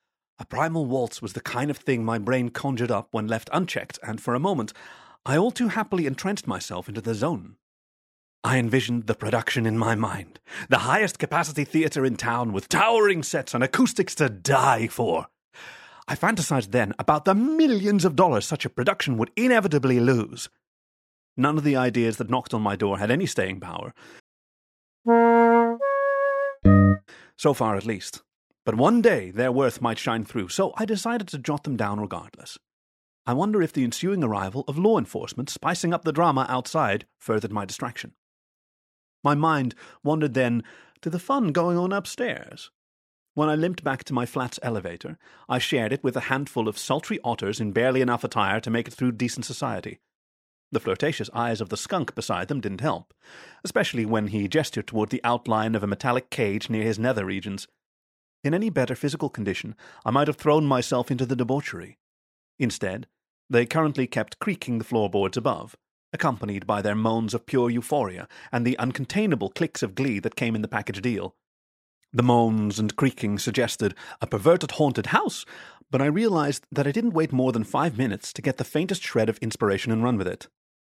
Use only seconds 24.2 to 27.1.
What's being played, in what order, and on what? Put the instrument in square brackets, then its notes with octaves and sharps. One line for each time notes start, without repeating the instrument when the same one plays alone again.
[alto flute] A#3
C#5
[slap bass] G2 [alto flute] D#5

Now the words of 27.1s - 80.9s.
so far at least. But one day their worth might shine through, so I decided to jot them down regardless. I wonder if the ensuing arrival of law enforcement spicing up the drama outside furthered my distraction. My mind wandered then to the fun going on upstairs. When I limped back to my flat's elevator, I shared it with a handful of sultry otters in barely enough attire to make it through decent society. The flirtatious eyes of the skunk beside them didn't help, especially when he gestured toward the outline of a metallic cage near his nether regions. In any better physical condition, I might have thrown myself into the debauchery. Instead, they currently kept creaking the floorboards above, accompanied by their moans of pure euphoria and the uncontainable clicks of glee that came in the package deal. The moans and creaking suggested a perverted haunted house, but I realized that I didn't wait more than five minutes to get the faintest shred of inspiration and run with it.